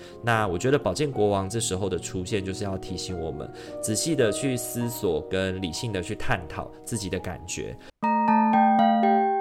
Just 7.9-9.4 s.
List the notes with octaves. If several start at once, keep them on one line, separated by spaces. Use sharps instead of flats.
A3 A#5
A3 A5
A3 G5
A3 F5
G4 G5